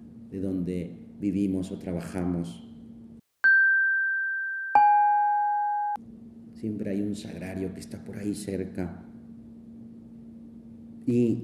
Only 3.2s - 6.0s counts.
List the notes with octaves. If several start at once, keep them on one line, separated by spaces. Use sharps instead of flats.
G6
G#5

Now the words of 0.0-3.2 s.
de donde vivimos o trabajamos.